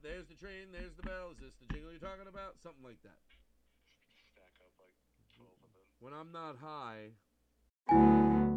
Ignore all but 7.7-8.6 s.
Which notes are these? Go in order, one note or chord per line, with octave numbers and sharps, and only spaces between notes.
D2 F#3 B3 E4 G#5